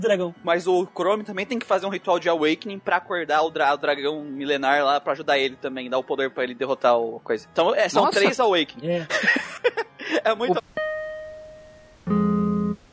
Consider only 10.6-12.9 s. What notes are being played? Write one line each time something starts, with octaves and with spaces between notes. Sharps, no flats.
D#5
F2 G#3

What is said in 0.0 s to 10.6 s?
dragão. Mas o Chrome também tem que fazer um ritual de Awakening pra acordar o, dra- o dragão milenar lá pra ajudar ele também, dar o poder pra ele derrotar o coisa. Então, é, são Nossa. três Awakening. É. É muito O Awakening.